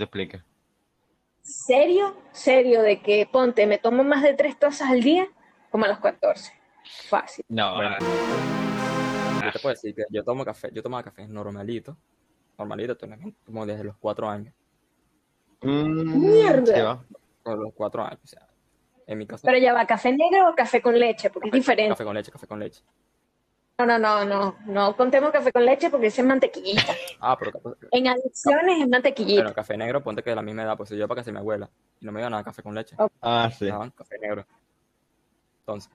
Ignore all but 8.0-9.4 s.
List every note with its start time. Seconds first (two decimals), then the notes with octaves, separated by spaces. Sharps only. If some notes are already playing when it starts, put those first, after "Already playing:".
Already playing: G2 F3 A#3 E4 A#4
8.29 C3 E3 G#3 C4
8.78 C4 C5